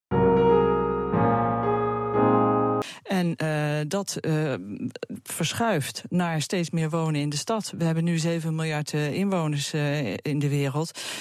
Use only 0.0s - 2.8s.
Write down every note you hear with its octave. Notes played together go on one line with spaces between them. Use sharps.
C2 C3 F#3 A#4
A#4
A#4
G#4
A#2 F3 A#3 C#4
G#4
A#2 G#3 C4 D#4 G#4